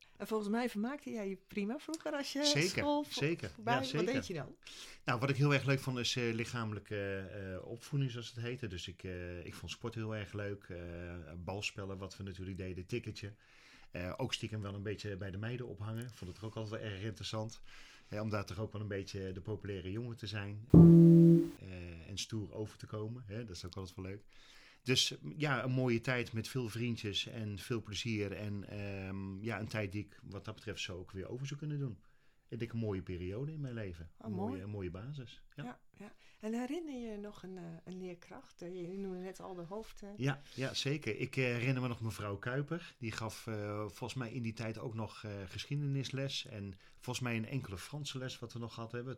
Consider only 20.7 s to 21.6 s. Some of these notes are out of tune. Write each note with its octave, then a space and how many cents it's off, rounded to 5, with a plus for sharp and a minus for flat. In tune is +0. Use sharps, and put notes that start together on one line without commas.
E3 +30 D4 +0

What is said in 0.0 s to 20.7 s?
En volgens mij vermaakte jij je prima vroeger als je Zeker, school zeker. voorbij. Ja, zeker. Wat deed je dan? Nou, wat ik heel erg leuk vond is eh, lichamelijke eh, opvoeding, zoals het heette. Dus ik, eh, ik vond sport heel erg leuk. eh, balspellen, wat we natuurlijk deden, ticketje. Eh, ook stiekem wel een beetje bij de meiden ophangen. Vond het ook altijd wel erg interessant. Om daar toch ook wel een beetje de populaire jongen te zijn.